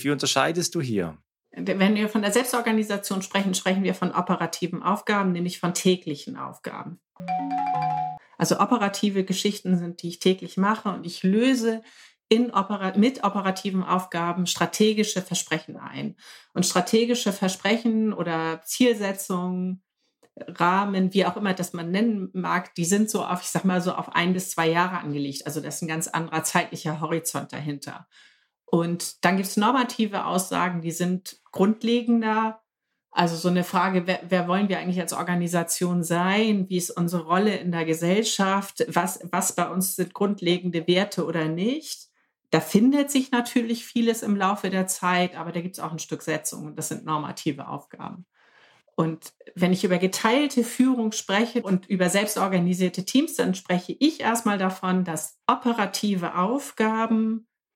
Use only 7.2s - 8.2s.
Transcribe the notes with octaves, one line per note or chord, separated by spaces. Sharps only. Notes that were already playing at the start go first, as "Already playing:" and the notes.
Already playing: F3
F#5
C#4
F#5
G#5
F#5
D#3 G#5
F#5
G#5
F#5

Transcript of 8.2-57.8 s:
Also operative Geschichten sind, die ich täglich mache und ich löse Opera mit operativen Aufgaben strategische Versprechen ein. Und strategische Versprechen oder Zielsetzungen, Rahmen, wie auch immer das man nennen mag, die sind so auf, ich sag mal, so auf ein bis zwei Jahre angelegt. Also das ist ein ganz anderer zeitlicher Horizont dahinter. Und dann gibt es normative Aussagen, die sind grundlegender. Also so eine Frage, wer, wer, wollen wir eigentlich als Organisation sein? Wie ist unsere Rolle in der Gesellschaft? Was, was bei uns sind grundlegende Werte oder nicht? Da findet sich natürlich vieles im Laufe der Zeit, aber da gibt es auch ein Stück Setzung und das sind normative Aufgaben. Und wenn ich über geteilte Führung spreche und über selbstorganisierte Teams, dann spreche ich erstmal davon, dass operative Aufgaben